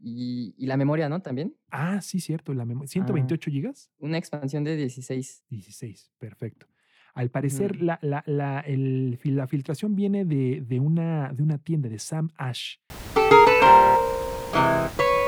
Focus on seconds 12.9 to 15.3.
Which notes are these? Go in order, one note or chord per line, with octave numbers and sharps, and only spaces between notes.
G4 A4
G#4 A#4
A4 B4
A#2 G3 A#4 C5
C3 E3 G#3
B4 C#5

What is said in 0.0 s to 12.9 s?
Y, y la memoria, ¿no? También. Ah, sí, cierto. La memoria. 128 gigas. Una expansión de 16. 16, perfecto. Al parecer, la, la, la, el la filtración viene de, de una, de una tienda de Sam Ash.